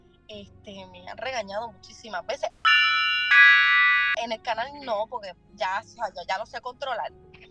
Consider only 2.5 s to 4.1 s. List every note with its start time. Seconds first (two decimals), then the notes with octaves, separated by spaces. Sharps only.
2.65 E6 F#6 A6 D7 F7
3.31 D6 F#6 G#6 B6 C#7 D#7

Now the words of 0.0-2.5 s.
este, me han regañado muchísimas veces.